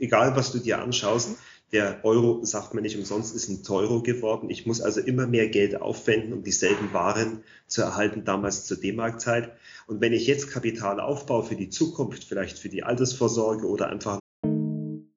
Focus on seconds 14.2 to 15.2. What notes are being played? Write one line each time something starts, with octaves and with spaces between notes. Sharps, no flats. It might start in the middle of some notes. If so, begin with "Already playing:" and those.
D#3 A3 D#4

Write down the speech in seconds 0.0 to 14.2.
egal was du dir anschaust, der Euro, sagt man nicht umsonst, ist ein Teuro geworden. Ich muss also immer mehr Geld aufwenden, um dieselben Waren zu erhalten, damals zur D-Mark-Zeit. Und wenn ich jetzt Kapital aufbaue für die Zukunft, vielleicht für die Altersvorsorge oder einfach